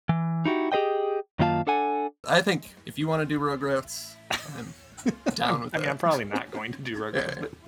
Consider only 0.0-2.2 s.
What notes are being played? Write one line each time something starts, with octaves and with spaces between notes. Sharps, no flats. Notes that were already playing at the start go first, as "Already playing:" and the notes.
E3
D#4 E4 F#4 G4
G4 G#4 C5 D#5 G5
F#2 D#3 A#3 F4 F5 A5
D4 A4 F#5 G#5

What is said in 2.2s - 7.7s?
I think if you want to do Rugrats, I'm down with I that. mean, I'm probably not going to do Rugrats,